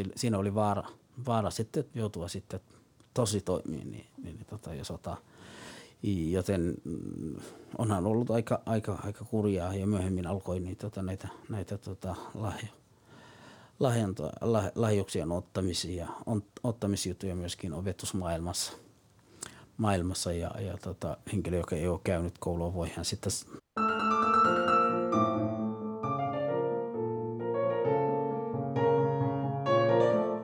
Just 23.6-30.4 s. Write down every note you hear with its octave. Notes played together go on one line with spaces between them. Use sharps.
A3 E6
F6
A3 E6
D6
A#3 E6
E6
F3 F6
F6
A#3 E6
F3
A2 D6
A2
A3
A3
C#3 D6
F5
C#3
D5
F3 A#4
A#3
A#2 A4
A#2
F3 A#4
C#5
F3
A#4
C#3 A4
A#3
A#3
C#3
C#3 A#4
C#3
C#3
C#3
A#2 C#5
C#5
F3 A#4
D5
A3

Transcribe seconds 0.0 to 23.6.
siinä oli vaara, vaara sitten joutua sitten tosi toimiin, niin, niin, niin tota, ja sota. Joten mm, onhan ollut aika, aika, aika kurjaa ja myöhemmin alkoi niin, tota, näitä, näitä tota, lahjo, lahjonta, lah, lahjuksien ottamisia, on, ottamisjuttuja myöskin opetusmaailmassa– maailmassa ja, ja tota, henkilö, joka ei ole käynyt koulua, voi hän sitten